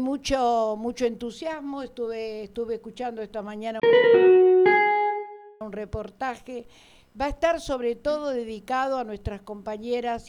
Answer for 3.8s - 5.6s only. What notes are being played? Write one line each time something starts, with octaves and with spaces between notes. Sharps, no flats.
A#4
B4
A#4
F#4
G#4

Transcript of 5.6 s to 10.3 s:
un reportaje. Va a estar sobre todo dedicado a nuestras compañeras